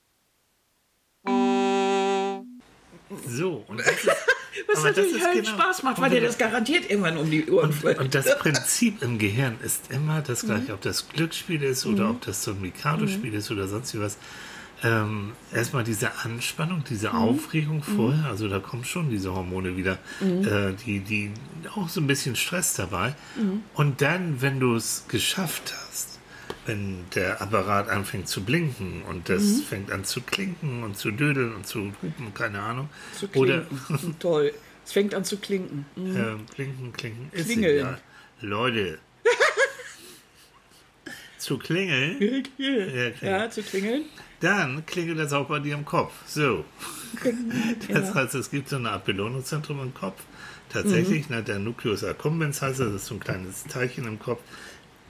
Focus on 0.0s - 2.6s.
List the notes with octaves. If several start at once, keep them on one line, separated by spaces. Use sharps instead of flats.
G3 B3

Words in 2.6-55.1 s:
So, und das ist, Was das natürlich Höllen genau- Spaß macht, weil und dir das garantiert irgendwann um die Ohren fällt. Und das Prinzip im Gehirn ist immer das gleiche, ob das Glücksspiel ist oder ob das so ein Mikado-Spiel ist oder sonst wie was. Ähm, erstmal diese Anspannung, diese Aufregung vorher, also da kommen schon diese Hormone wieder, äh, die, die auch so ein bisschen Stress dabei. Und dann, wenn du es geschafft hast, wenn der Apparat anfängt zu blinken und das fängt an zu klinken und zu dödeln und zu hupen, keine Ahnung. zu Oder. Toll. Es fängt an zu klinken. ähm, klinken, klinken ist Klingeln. egal. Leute. zu klingeln, Ja, klingeln. Ja, zu klingeln. dann klingelt das auch bei dir im Kopf. So. Das Ja. heißt, es gibt so eine Art Belohnungszentrum im Kopf. Tatsächlich, Mhm. ne, der Nucleus accumbens heißt das, das ist so ein kleines Teilchen im Kopf.